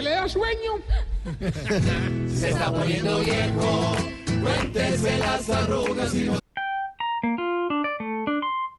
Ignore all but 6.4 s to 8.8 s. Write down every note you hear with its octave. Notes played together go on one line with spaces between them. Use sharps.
G5
A#5
A#3
F4
D4
D5
A3
D4
C6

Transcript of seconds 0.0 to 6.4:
le da sueño. Se está poniendo viejo, cuéntese las arrugas y no